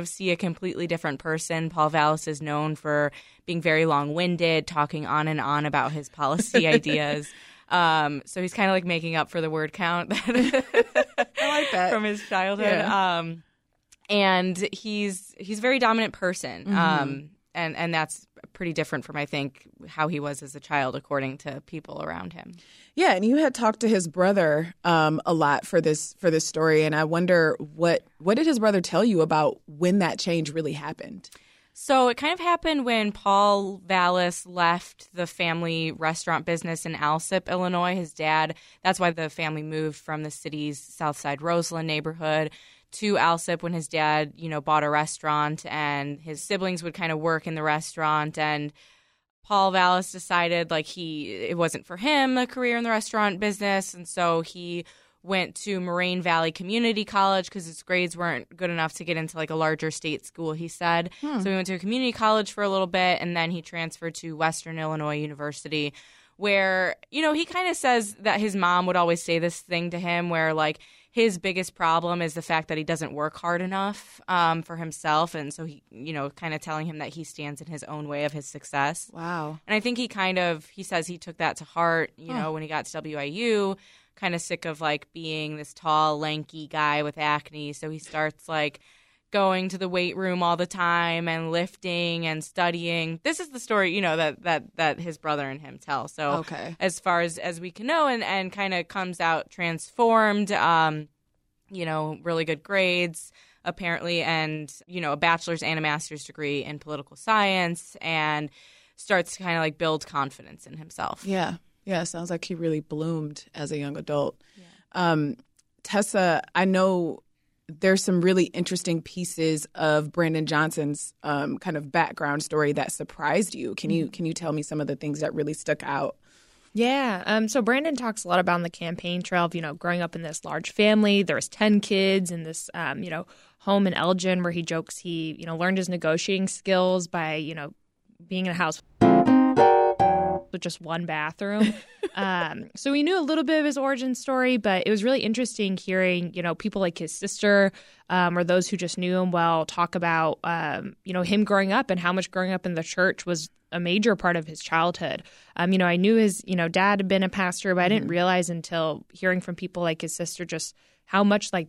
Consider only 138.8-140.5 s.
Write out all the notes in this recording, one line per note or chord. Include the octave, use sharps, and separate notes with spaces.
D3 F3 G#3 C4 E4 F4
C4 D#4
F#4 G#4 A#4 D5 E5 G5
E2 F#3 G5